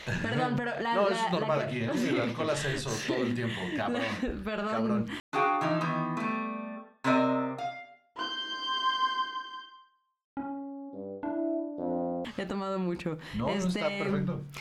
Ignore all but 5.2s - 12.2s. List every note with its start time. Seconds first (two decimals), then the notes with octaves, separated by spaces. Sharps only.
5.33 D4 F#4 G#4 F5 G5
5.61 E3 F3 D#4
5.81 D#3 E3 B3
6.17 G3 A3
7.04 C3 C4 A#4 D5 D#5
7.58 F5
8.16 C6 G6
10.37 C#4
10.93 G2
11.23 D4 E4
11.78 F2